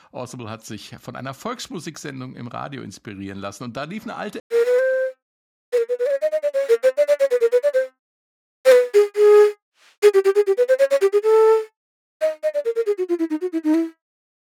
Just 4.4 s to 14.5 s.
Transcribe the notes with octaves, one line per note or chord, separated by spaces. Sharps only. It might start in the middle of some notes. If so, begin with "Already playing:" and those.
A#4
B4
C5
B4
A#4
B4
B4
D5
C#5
D#5
D#5
D5
C#5
A#4
C5
D5
D5
C#5
B4
A#4
B4
D5
C5
C5
B4
G#4
G#4
G#4
G4
G4
G#4
G4
B4
C5
C#5
C#5
G4
G#4
A4
D#5
D#5
D5
A#4
A#4
G#4
F#4
F4
E4
D#4
F#4
E4
D#4
E4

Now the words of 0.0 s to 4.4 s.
Audible hat sich von einer Volksmusiksendung im Radio inspirieren lassen und da lief eine alte